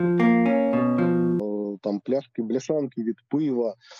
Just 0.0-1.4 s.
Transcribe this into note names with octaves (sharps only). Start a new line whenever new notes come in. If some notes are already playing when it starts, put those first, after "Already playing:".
Already playing: F3
A#3
C#4
B2
F3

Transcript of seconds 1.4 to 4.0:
там пляшки, бляшанки від пива.